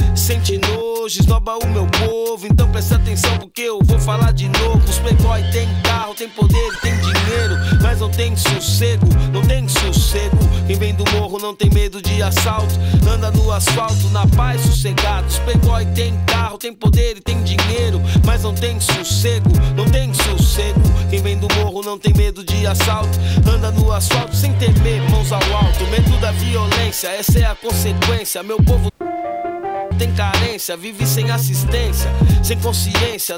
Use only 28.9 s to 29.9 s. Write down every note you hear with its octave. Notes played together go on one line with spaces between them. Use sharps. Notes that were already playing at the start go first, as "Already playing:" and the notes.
F4
E4 F5
D5
F4
G4 G5
D5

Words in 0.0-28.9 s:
Sente nojo, esnoba o meu povo, então presta atenção porque eu vou falar de novo. Os playboy tem carro, tem poder, tem dinheiro, mas não tem sossego, não tem sossego. Quem vem do morro não tem medo de assalto, anda no asfalto na paz sossegado. Os playboy tem carro, tem poder e tem dinheiro, mas não tem sossego, não tem sossego. Quem vem do morro não tem medo de assalto, anda no asfalto sem temer, mãos ao alto. Medo da violência, essa é a consequência. Meu povo